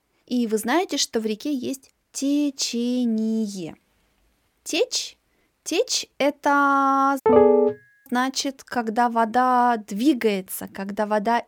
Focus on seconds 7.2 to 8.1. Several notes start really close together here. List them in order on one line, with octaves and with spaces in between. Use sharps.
A4 B3 D5 G#4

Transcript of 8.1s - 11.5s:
значит, когда вода двигается, когда вода